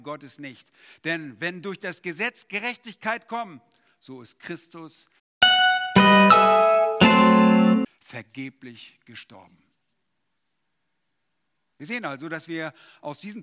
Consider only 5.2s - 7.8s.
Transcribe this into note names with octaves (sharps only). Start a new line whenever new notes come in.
F#5
G3 B4 D#5
A4 E5 G#5 D#6 E6
F#3 A3 C4 A5 C6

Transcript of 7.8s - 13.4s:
vergeblich gestorben. Wir sehen also, dass wir aus diesem